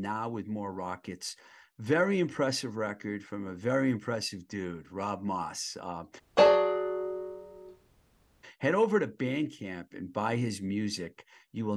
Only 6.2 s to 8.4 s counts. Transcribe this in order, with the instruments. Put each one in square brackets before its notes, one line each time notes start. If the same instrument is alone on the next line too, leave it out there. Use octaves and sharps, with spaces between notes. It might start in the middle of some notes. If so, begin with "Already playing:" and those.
[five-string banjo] F#3 F#4 G#4 D5 A5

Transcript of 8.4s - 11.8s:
head over to Bandcamp and buy his music. You will